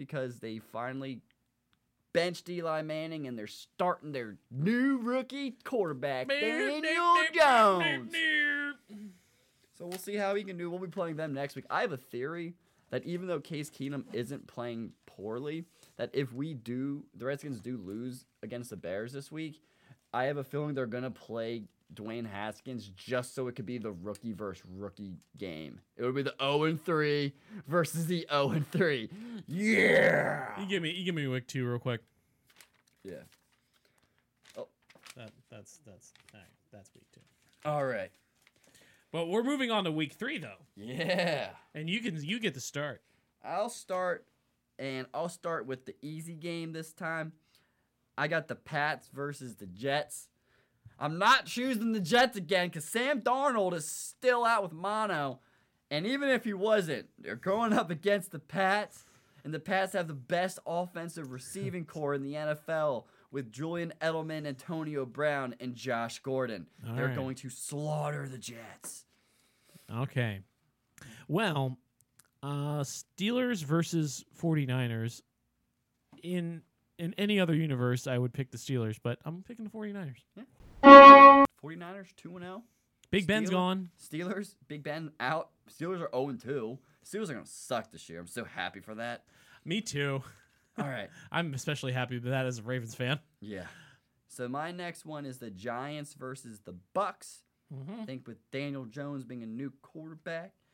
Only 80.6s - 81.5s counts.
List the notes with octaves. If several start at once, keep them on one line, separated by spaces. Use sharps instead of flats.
C#4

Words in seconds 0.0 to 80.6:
because they finally benched Eli Manning and they're starting their new rookie quarterback, Daniel Jones. So we'll see how he can do. We'll be playing them next week. I have a theory that even though Case Keenum isn't playing poorly, that if we do, the Redskins do lose against the Bears this week, I have a feeling they're gonna play Dwayne Haskins just so it could be the rookie versus rookie game. It would be the 0 and 3 versus the 0 and 3. Yeah. You give me you give me week two real quick. Yeah. Oh. That that's that's all right, that's week two. All right. But we're moving on to week three though, Yeah. and you can you get to start. I'll start, and I'll start with the easy game this time. I got the Pats versus the Jets. I'm not choosing the Jets again because Sam Darnold is still out with mono. And even if he wasn't, they're going up against the Pats. And the Pats have the best offensive receiving corps in the NFL with Julian Edelman, Antonio Brown, and Josh Gordon. All they're right. going to slaughter the Jets. Okay. Well, uh Steelers versus 49ers. In in any other universe, I would pick the Steelers, but I'm picking the 49ers. Hmm. Yeah,